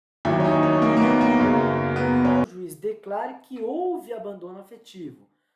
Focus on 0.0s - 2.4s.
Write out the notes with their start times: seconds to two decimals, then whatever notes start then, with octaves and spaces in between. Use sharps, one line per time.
0.25 D#2 D#3 F#3 E4
0.40 C#4
0.44 D#4
0.63 C#4
0.82 A#3
0.97 A#3
1.02 B3
1.21 A#3
1.39 F#2 C#3 F#3
1.96 B3
2.25 C#4